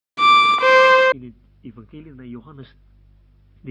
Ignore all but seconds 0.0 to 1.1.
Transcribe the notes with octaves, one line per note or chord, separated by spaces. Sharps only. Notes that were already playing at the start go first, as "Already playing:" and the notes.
D6
C5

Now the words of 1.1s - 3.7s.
in het evangelie naar Johannes de